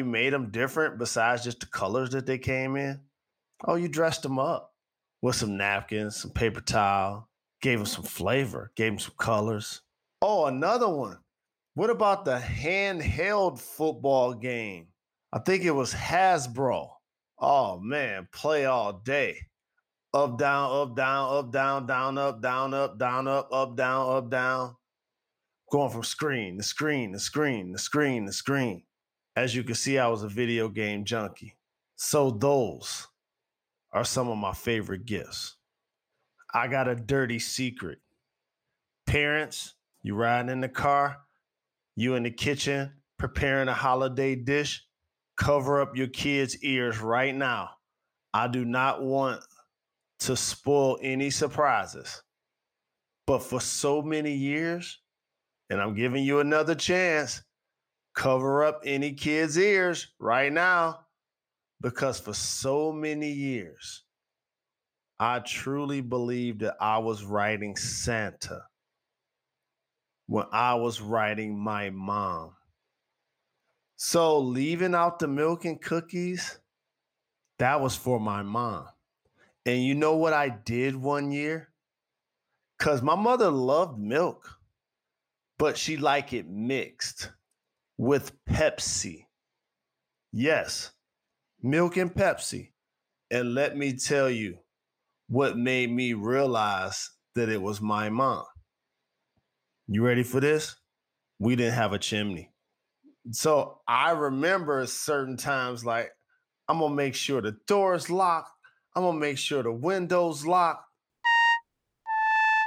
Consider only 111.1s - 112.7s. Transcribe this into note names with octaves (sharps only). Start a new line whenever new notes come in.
A#5
A5